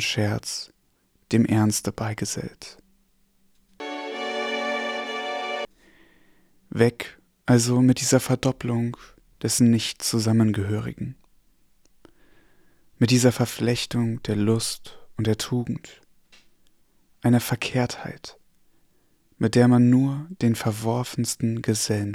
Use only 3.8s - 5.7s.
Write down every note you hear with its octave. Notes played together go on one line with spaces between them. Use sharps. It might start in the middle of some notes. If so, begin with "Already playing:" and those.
Already playing: A3 D4 F#4 A4 C#5
A#3 C#4 F#4 A4 D5
A#3 C#4 F#4 A4 D5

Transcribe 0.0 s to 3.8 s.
Scherz dem Ernste beigesellt.